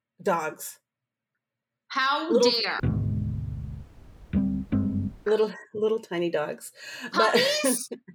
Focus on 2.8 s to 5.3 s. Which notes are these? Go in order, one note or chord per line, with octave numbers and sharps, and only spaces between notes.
G#1 D2 G#2 B2
D1 G2 G3 C4
F#1 G2 G#3 C4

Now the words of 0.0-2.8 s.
dogs. How Little, dare?